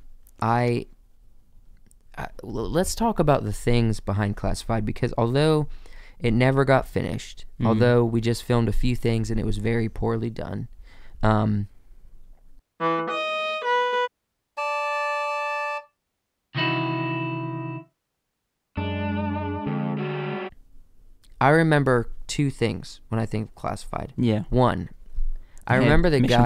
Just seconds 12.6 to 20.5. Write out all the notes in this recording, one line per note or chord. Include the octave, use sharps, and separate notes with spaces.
E3
D#5
B4
D5 A5
C3 D#3 E3 D#4 E4 F#4
F#2 G#3 D4
F2 D3
G3 F#4